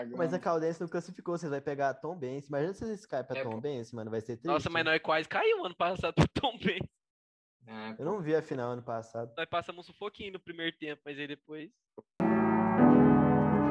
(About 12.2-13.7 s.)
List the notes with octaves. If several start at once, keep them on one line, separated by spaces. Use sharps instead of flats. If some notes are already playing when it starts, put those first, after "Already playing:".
Already playing: A1 A2 F#3
E2 D3 G#3 B3
G#3 D4 G#4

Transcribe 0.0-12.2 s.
Mas a Caldense não classificou, vocês vão pegar a Tom Benz. Imagina se vocês caem pra É, Tom. Benz, mano. Vai ser triste. Nossa, mas nós quase caímos ano passado pro Tom Benz. É, pô. Eu não vi a final ano passado. Nós passamos um sufoquinho no primeiro tempo, mas aí depois.